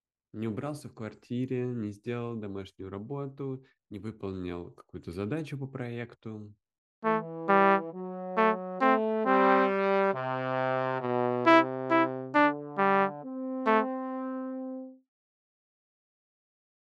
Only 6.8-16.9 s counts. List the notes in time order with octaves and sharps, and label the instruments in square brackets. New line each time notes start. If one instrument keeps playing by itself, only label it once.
[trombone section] E3 [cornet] A3
[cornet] G3
[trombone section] F#3
[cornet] A3
[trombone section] A3 [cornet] C4
[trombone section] G3 [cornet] C4
[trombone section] C3
B2
[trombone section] C3 [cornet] E4
[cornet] E4
[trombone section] D3 [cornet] D4
[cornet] G3
[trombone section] C4
[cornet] A3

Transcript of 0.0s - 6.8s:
не убрался в квартире, не сделал домашнюю работу, не выполнил какую-то задачу по проекту,